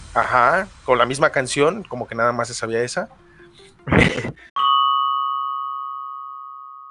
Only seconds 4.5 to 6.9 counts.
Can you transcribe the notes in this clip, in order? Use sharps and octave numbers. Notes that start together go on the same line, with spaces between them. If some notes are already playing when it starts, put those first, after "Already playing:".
C#6 D#6 F#7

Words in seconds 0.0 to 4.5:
ajá, con la misma canción, como que nada más se sabía esa.